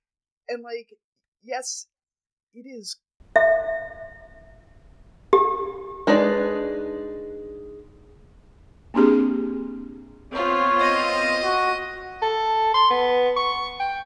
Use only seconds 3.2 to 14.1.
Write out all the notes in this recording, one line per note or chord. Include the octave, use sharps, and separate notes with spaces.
E5
G4
G#3 D4 D#4 B4 D5
A#3 C4 D4 G4 G#4
B3 C4 F4 C#5
D#5
F#4
A4
C6
B3
C#6
G5